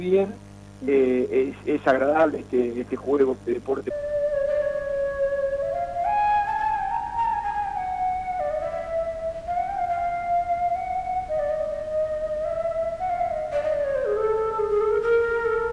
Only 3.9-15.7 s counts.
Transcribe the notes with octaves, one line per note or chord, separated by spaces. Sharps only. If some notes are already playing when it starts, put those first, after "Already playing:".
Already playing: D5
C#5
D5
C#5
E5
F5
F5
G#5
A5
A5
G#5
G5
A#5
A#5
A5
G#5
G#5
G#5
G5
F#5
D5
D#5
E5
F5
F#5
G5
F5
F5
F#5
D#5
D5
D#5
E5
F#5
F5
E5
D#5
D5
D#5
D5
C#5
C5
G#4
A4
G#4
G#4
A4
A#4
A#4
A4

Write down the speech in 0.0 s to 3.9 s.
bien, eh, es, es, agradable este, este juego, este deporte